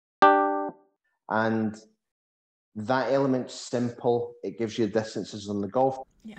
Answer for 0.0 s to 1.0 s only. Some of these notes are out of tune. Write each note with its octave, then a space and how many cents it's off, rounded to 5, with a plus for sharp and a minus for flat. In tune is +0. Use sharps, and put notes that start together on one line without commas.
D4 +10 G4 +0